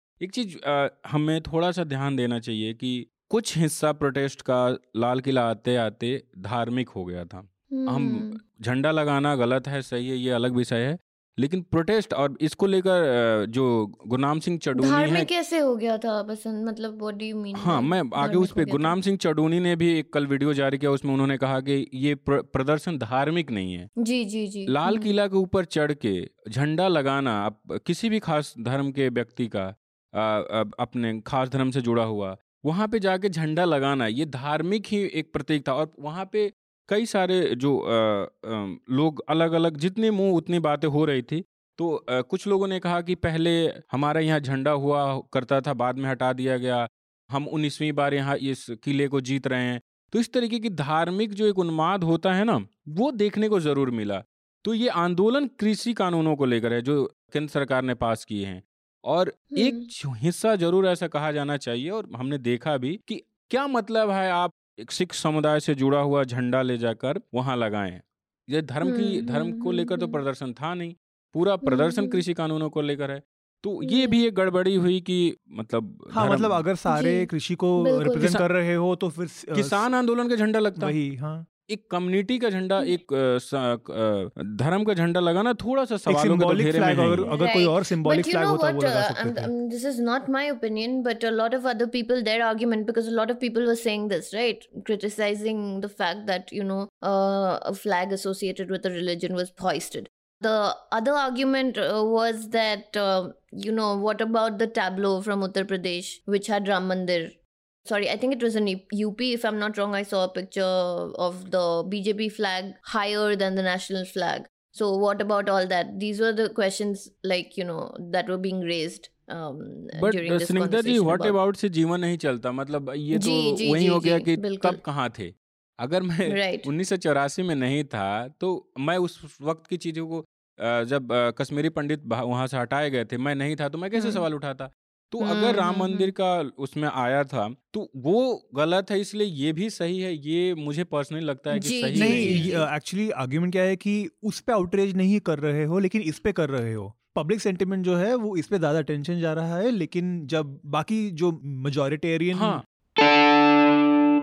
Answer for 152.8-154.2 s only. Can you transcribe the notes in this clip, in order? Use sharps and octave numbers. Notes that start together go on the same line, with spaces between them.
D4 A4